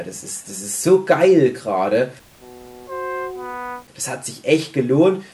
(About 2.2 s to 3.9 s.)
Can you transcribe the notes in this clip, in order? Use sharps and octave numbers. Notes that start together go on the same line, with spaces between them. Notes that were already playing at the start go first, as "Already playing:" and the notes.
B2
F#4 C5
B3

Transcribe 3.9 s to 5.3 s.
Das hat sich echt gelohnt.